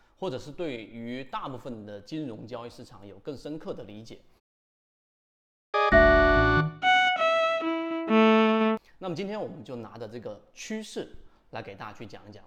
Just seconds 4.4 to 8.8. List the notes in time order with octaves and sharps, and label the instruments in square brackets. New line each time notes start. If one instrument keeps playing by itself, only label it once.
[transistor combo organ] G#4 D5 D#5
[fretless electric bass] D1 G1 A3 [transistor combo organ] D4 F#4 [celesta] E5 A#6
[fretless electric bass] A1
D#3
[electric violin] F#5
E5
E4
A3